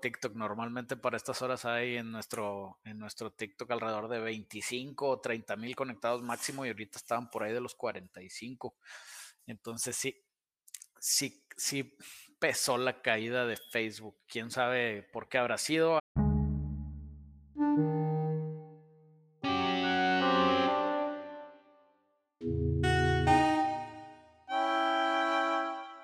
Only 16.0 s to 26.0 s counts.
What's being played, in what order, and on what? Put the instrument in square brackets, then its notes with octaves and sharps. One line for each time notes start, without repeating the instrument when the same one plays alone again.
[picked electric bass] D2 G#3
[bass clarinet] D4
D#3
[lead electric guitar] C#4 F#4 [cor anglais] G4
[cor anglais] F#5
[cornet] C4 [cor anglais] G4
[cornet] D4
[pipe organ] E2 A2 C#3
[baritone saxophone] F#4
[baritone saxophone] D#4 [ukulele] G5
[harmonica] C#4 E4 G5